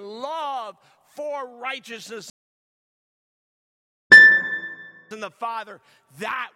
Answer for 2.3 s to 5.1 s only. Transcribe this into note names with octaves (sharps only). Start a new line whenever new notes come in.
A6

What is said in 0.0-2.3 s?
love for righteousness